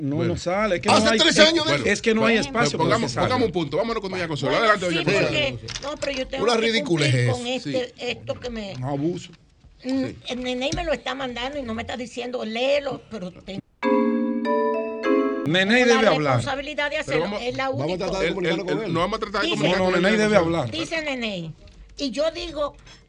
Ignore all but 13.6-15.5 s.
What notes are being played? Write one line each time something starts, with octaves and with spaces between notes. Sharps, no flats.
A#3 B3 C#4 D4 G#4 C5
A4 D5 B5
E5
C4 C#4 E4 G#4 C5